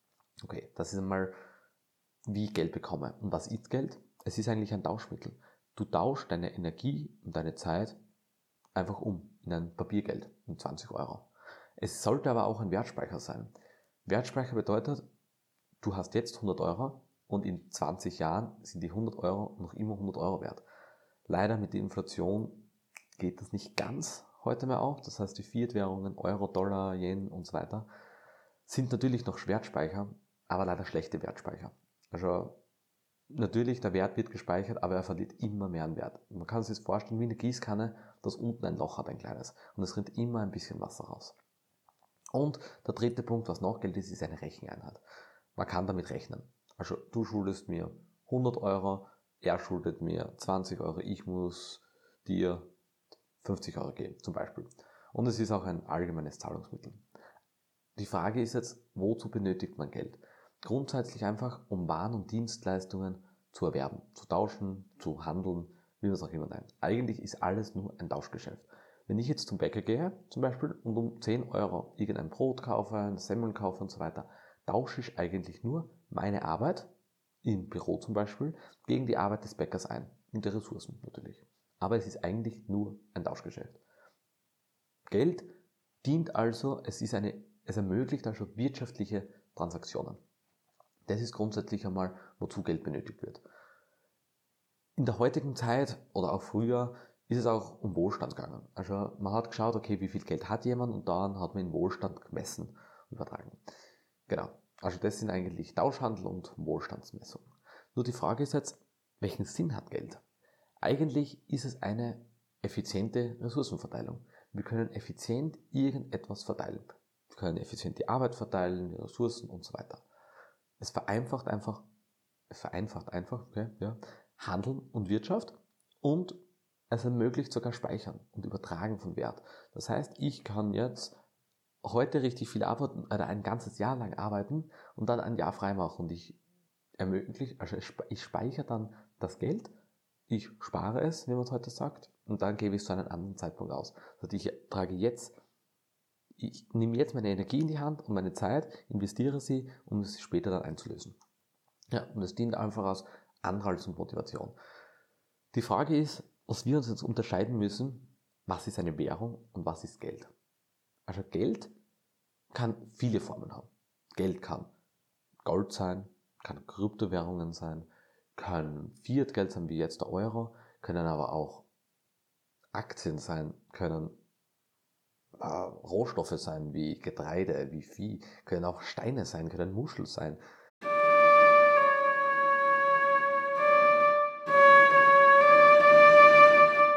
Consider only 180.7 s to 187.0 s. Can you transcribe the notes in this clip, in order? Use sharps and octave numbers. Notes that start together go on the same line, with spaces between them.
D5
C#5
D5
C#5
C#5
D5
D5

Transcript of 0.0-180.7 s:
Okay, das ist einmal, wie ich Geld bekomme. Und was ist Geld? Es ist eigentlich ein Tauschmittel. Du tauschst deine Energie und deine Zeit einfach um in ein Papiergeld um 20 Euro. Es sollte aber auch ein Wertspeicher sein. Wertspeicher bedeutet, du hast jetzt 100 Euro und in 20 Jahren sind die 100 Euro noch immer 100 Euro wert. Leider mit der Inflation geht das nicht ganz heute mehr auf. Das heißt, die Fiat-Währungen, Euro, Dollar, Yen und so weiter, sind natürlich noch Wertspeicher, aber leider schlechte Wertspeicher. Also Natürlich, der Wert wird gespeichert, aber er verliert immer mehr an Wert. Man kann sich das vorstellen wie eine Gießkanne, das unten ein Loch hat, ein kleines. Und es rinnt immer ein bisschen Wasser raus. Und der dritte Punkt, was noch gilt, ist, ist eine Recheneinheit. Man kann damit rechnen. Also du schuldest mir 100 Euro, er schuldet mir 20 Euro, ich muss dir 50 Euro geben, zum Beispiel. Und es ist auch ein allgemeines Zahlungsmittel. Die Frage ist jetzt, wozu benötigt man Geld? Grundsätzlich einfach, um Waren und Dienstleistungen zu erwerben, zu tauschen, zu handeln, wie man es auch immer nennt. Eigentlich ist alles nur ein Tauschgeschäft. Wenn ich jetzt zum Bäcker gehe, zum Beispiel, und um 10 Euro irgendein Brot kaufe, ein Semmeln kaufe und so weiter, tausche ich eigentlich nur meine Arbeit, im Büro zum Beispiel, gegen die Arbeit des Bäckers ein. Und die Ressourcen natürlich. Aber es ist eigentlich nur ein Tauschgeschäft. Geld dient also, es ist eine, es ermöglicht also wirtschaftliche Transaktionen. Das ist grundsätzlich einmal, wozu Geld benötigt wird. In der heutigen Zeit oder auch früher ist es auch um Wohlstand gegangen. Also man hat geschaut, okay, wie viel Geld hat jemand und dann hat man den Wohlstand gemessen übertragen. Genau. Also das sind eigentlich Tauschhandel und Wohlstandsmessung. Nur die Frage ist jetzt, welchen Sinn hat Geld? Eigentlich ist es eine effiziente Ressourcenverteilung. Wir können effizient irgendetwas verteilen. Wir können effizient die Arbeit verteilen, die Ressourcen und so weiter. Es vereinfacht einfach, es vereinfacht einfach, okay, ja, Handeln und Wirtschaft und es ermöglicht sogar Speichern und Übertragen von Wert. Das heißt, ich kann jetzt heute richtig viel arbeiten oder ein ganzes Jahr lang arbeiten und dann ein Jahr frei machen und ich ermögliche, also ich speichere dann das Geld, ich spare es, wie man es heute sagt, und dann gebe ich es zu einem anderen Zeitpunkt aus. Also ich trage jetzt ich nehme jetzt meine Energie in die Hand und meine Zeit, investiere sie, um es später dann einzulösen. Ja, und es dient einfach als Anreiz und Motivation. Die Frage ist, was wir uns jetzt unterscheiden müssen, was ist eine Währung und was ist Geld? Also Geld kann viele Formen haben. Geld kann Gold sein, kann Kryptowährungen sein, kann Fiat-Geld sein wie jetzt der Euro, können aber auch Aktien sein, können äh, Rohstoffe sein, wie Getreide, wie Vieh, können auch Steine sein, können Muschel sein.